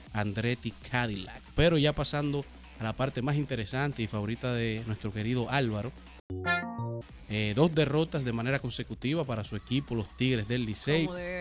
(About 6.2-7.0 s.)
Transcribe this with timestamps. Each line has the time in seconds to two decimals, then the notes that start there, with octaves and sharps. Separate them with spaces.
6.30 F#2
6.46 F3 F4
6.62 A#3
6.78 A#2